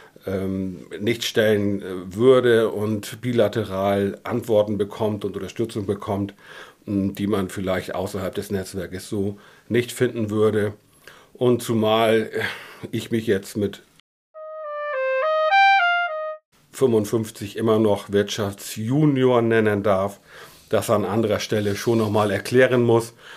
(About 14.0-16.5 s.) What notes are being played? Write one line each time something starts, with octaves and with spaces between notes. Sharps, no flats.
D#5
D5
C5
D#5
G5
F5
D#5